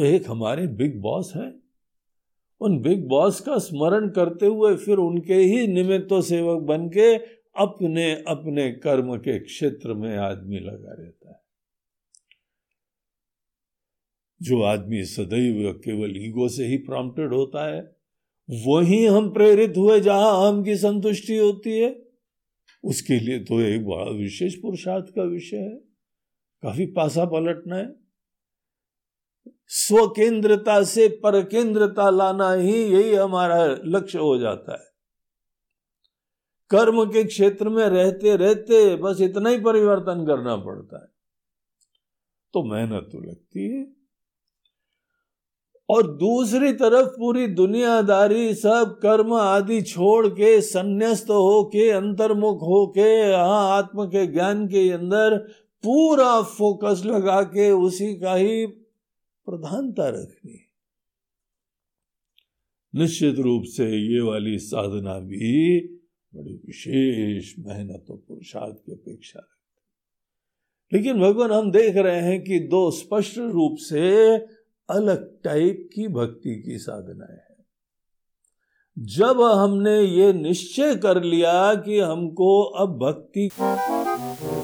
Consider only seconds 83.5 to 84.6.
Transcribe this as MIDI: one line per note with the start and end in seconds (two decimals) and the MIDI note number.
83.59 83.74 55
83.59 83.74 58
83.59 83.74 60
83.59 83.74 70
83.76 83.88 71
83.76 83.88 79
83.88 84.03 58
83.88 84.03 61
83.88 84.03 64
84.05 84.14 65
84.05 84.14 68
84.05 84.14 79
84.17 84.32 48
84.17 84.32 59
84.39 84.61 40
84.39 84.61 48
84.39 84.61 51